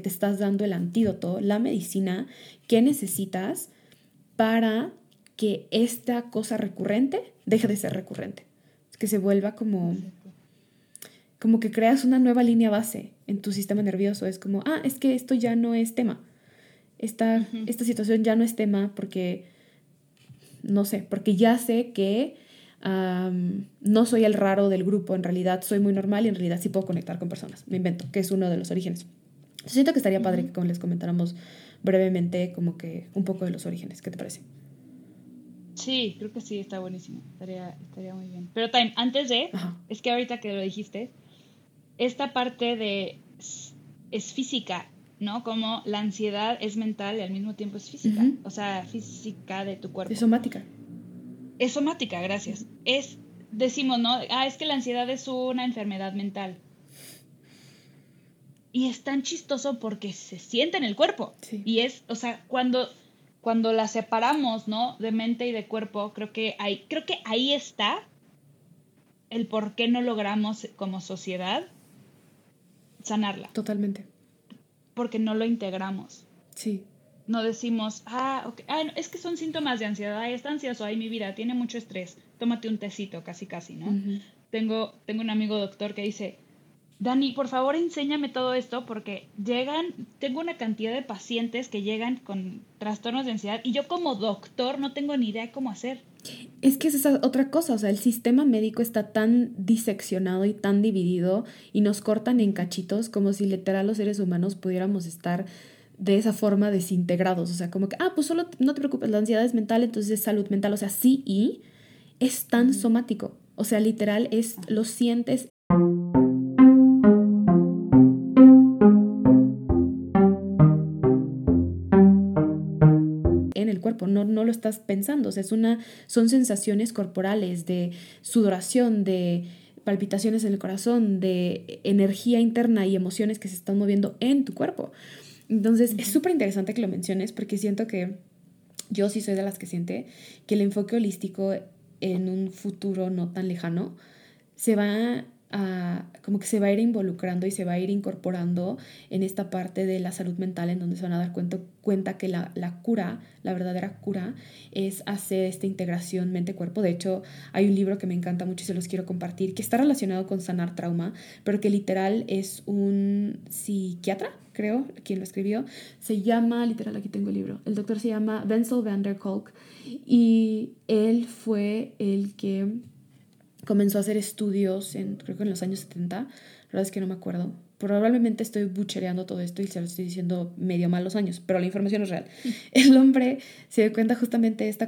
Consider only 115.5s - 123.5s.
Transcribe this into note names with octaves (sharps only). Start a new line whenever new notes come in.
F3
C3
C4
G#3
F3
C3
C4
G#3
C3
F2
G3
D#3
C3
F2
G3
D#3
D#3
F2